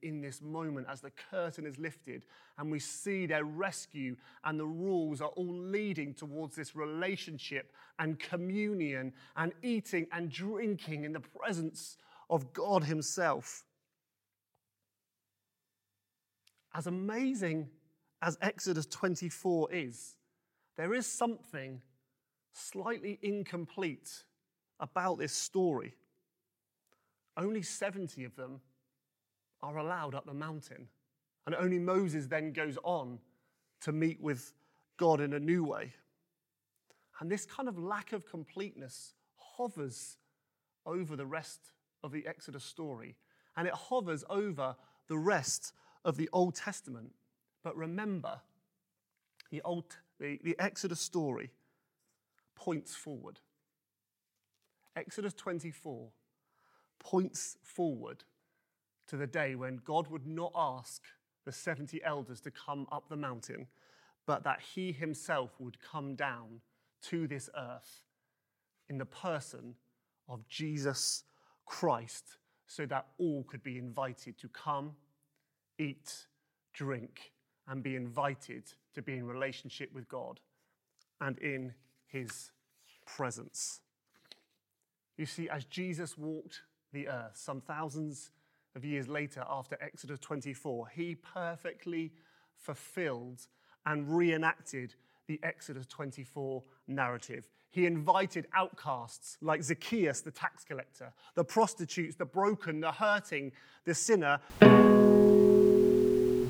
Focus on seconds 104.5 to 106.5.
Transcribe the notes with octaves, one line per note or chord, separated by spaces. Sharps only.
B2 G#3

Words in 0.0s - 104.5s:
in this moment as the curtain is lifted and we see their rescue and the rules are all leading towards this relationship and communion and eating and drinking in the presence of God Himself. As amazing as Exodus 24 is, there is something slightly incomplete about this story. Only 70 of them are allowed up the mountain, and only Moses then goes on to meet with God in a new way. And this kind of lack of completeness hovers over the rest of the Exodus story, and it hovers over the rest of the Old Testament. But remember, the, Old, the, the Exodus story points forward. Exodus 24 points forward to the day when God would not ask the 70 elders to come up the mountain, but that he himself would come down to this earth in the person of Jesus Christ so that all could be invited to come eat, drink, and be invited to be in relationship with God and in his presence. You see, as Jesus walked the earth some thousands of years later after Exodus 24, he perfectly fulfilled and reenacted the Exodus 24 narrative. He invited outcasts like Zacchaeus, the tax collector, the prostitutes, the broken, the hurting, the sinner,